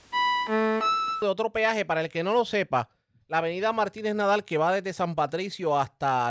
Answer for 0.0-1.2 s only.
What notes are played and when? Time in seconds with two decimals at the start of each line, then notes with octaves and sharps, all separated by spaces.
0.13 B5
0.50 A3
0.83 E6